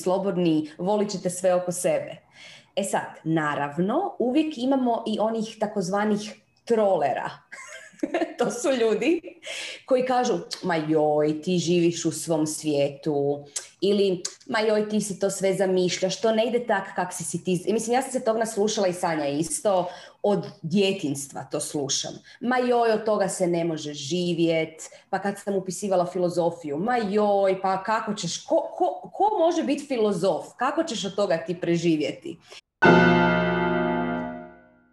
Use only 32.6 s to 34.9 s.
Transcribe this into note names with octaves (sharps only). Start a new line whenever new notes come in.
B1 F3 F4 A5 F#6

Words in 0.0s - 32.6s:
slobodni, volit ćete sve oko sebe. E sad, naravno, uvijek imamo i onih takozvanih trolera to su ljudi koji kažu, ma joj, ti živiš u svom svijetu, ili ma joj, ti si to sve zamišljaš, to ne ide tak kak si si ti. Mislim, ja sam se tog naslušala i Sanja isto, od djetinstva to slušam. Ma joj, od toga se ne može živjet, pa kad sam upisivala filozofiju, ma joj, pa kako ćeš, ko, ko, ko može biti filozof, kako ćeš od toga ti preživjeti?